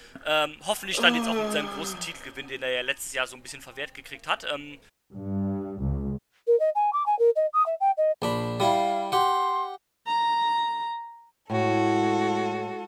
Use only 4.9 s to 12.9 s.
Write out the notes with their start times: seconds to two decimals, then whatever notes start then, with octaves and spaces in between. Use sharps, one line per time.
5.14 G2
5.81 C#2
6.47 A#4
6.60 D#5
6.75 G#5
6.93 D6
7.06 G#5
7.19 A#4
7.36 D#5
7.53 D#6
7.66 E5
7.80 G5
7.97 D#5
8.22 A#1 D4 B5
8.60 G3 E4 F5
9.12 G4 F#5 C6
10.07 A#5
11.50 A2 G#3 F#4 A4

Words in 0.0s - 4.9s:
Ähm, hoffentlich dann jetzt auch mit seinem großen Titelgewinn, den er ja letztes Jahr so ein bisschen verwehrt gekriegt hat.